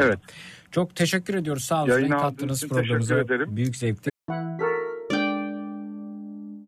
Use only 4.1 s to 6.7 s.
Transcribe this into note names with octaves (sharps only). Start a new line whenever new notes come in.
E3 E4 F#5
F#4 A4 A#4 C#6 F6 B6
G#3 D4 D5 G5